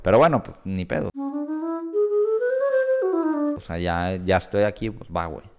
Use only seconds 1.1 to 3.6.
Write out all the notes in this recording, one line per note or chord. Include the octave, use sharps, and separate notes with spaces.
C#4
D4
D#4
E4
G#4
G#4
A4
B4
C5
C#5
C5
C5
F#4
E4
D#4
D4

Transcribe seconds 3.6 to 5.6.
O sea, ya, ya estoy aquí, pues va, güey.